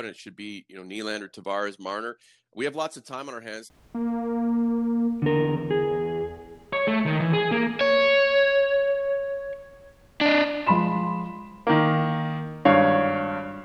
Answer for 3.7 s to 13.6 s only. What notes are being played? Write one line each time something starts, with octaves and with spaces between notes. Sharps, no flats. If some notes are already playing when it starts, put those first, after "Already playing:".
A#3
E2 D3 A#4
G#4
C#5
A3
D#3
E3
G#4
A#3
C#5
D4 D#5
F3 G#3 B5 C6 E7
D#3 A#3
G#1 G2 C#5 F5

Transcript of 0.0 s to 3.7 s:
and it should be, you know, Nylander, Tavares, Marner? We have lots of time on our hands.